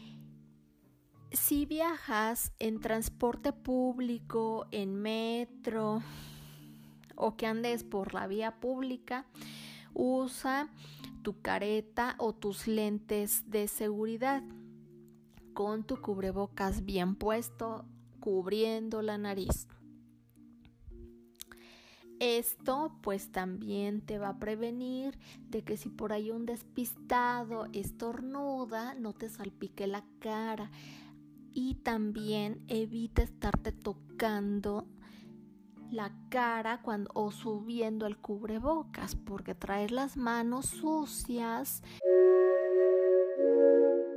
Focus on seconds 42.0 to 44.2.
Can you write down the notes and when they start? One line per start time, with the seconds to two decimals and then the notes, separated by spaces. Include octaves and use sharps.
42.02 F#4 C#5 D#5
42.68 F#4 C#5
43.35 C#4 F4 A#4 C#5
43.57 C#5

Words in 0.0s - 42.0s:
si viajas en transporte público, en metro o que andes por la vía pública, usa tu careta o tus lentes de seguridad con tu cubrebocas bien puesto, cubriendo la nariz. Esto pues también te va a prevenir de que si por ahí un despistado estornuda, no te salpique la cara. Y también evita estarte tocando la cara cuando, o subiendo el cubrebocas porque traes las manos sucias